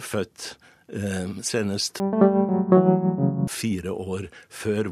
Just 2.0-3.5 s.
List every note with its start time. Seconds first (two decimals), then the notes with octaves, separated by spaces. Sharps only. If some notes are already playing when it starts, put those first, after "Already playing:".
Already playing: G3
2.13 A3
2.21 G3
2.49 F#3
2.72 F#3
2.77 E3
3.18 C#3